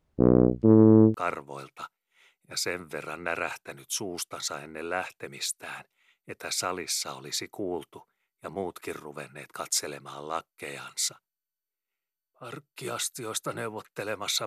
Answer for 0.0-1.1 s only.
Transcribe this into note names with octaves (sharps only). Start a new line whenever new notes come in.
B1
A2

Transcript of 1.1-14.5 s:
karvoilta, ja sen verran närähtänyt suustansa ennen lähtemistään, että salissa olisi kuultu ja muutkin ruvenneet katselemaan lakkejansa. Arkkiastioista neuvottelemassa